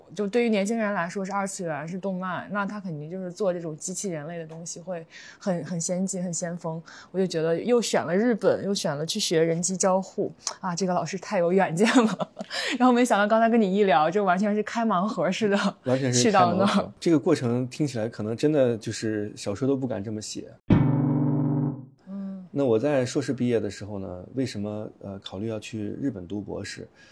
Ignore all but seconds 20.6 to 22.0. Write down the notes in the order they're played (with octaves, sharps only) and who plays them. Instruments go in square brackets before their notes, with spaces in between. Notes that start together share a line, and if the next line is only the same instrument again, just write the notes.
[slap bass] B2 D3 A3 C#4